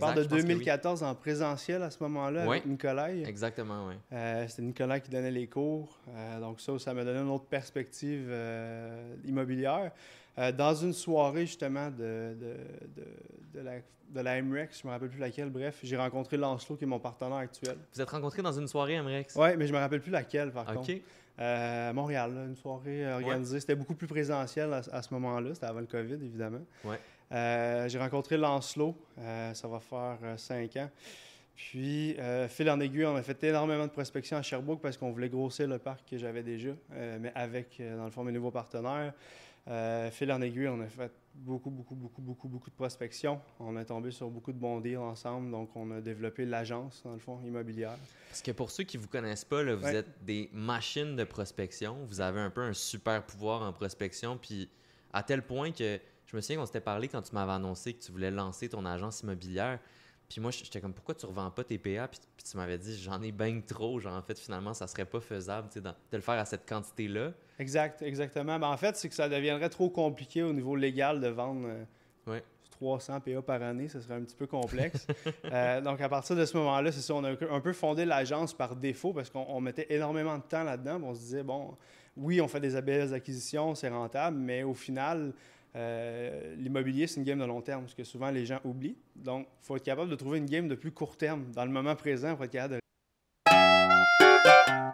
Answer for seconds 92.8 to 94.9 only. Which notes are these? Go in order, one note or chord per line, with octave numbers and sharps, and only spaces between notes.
F#2 E5 G#5
F5
F#4 G#4 D5
C5 D5 F#5
C3